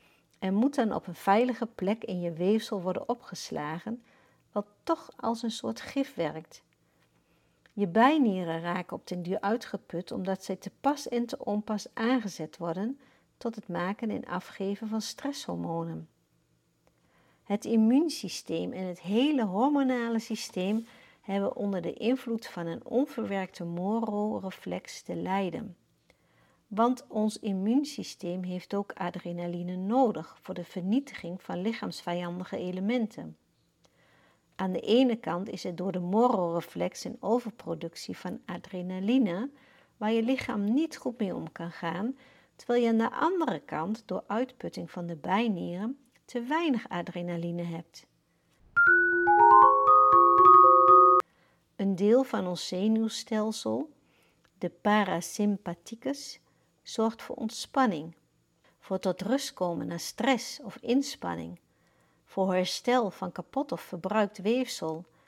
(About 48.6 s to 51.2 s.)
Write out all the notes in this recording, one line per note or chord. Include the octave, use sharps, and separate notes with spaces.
F6
F4 F#6
F4
G#5
G#4 A#5
C6
C5 C#6
C5 D#6
F4 C#6
F#4 C#6
D#6
C#6
C5
F#4 D#6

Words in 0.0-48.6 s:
En moet dan op een veilige plek in je weefsel worden opgeslagen, wat toch als een soort gif werkt. Je bijnieren raken op den duur uitgeput omdat zij te pas en te onpas aangezet worden tot het maken en afgeven van stresshormonen. Het immuunsysteem en het hele hormonale systeem hebben onder de invloed van een onverwerkte moro-reflex te lijden. Want ons immuunsysteem heeft ook adrenaline nodig voor de vernietiging van lichaamsvijandige elementen. Aan de ene kant is het door de moro-reflex een overproductie van adrenaline, waar je lichaam niet goed mee om kan gaan, terwijl je aan de andere kant door uitputting van de bijnieren te weinig adrenaline hebt.